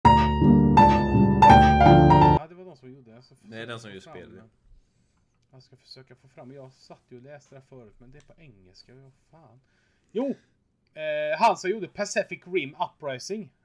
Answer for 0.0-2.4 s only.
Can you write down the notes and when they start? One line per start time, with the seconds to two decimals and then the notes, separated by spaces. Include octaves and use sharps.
0.05 D2 A#5
0.41 D3 G3 A#3
0.77 C#2 A5
1.14 C#3 G3
1.42 A5
1.49 D2 G5
1.80 F5
1.86 D3 F3 G5
2.10 A#5
2.21 A5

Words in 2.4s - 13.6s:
Ja, det var de som gjorde det. Det är den som gör spelet, ja. Jag ska försöka få fram. Jag satt ju och läste det här förut men det är på engelska. Vad fan. Jo! Eh, han som gjorde Pacific Rim Uprising.